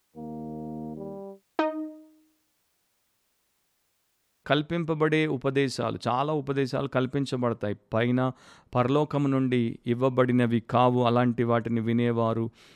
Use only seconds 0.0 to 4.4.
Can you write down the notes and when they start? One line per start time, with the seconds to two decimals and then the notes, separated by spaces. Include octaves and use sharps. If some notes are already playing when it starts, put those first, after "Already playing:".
0.16 D#2 A#3
0.97 G3
1.59 D#4 D#5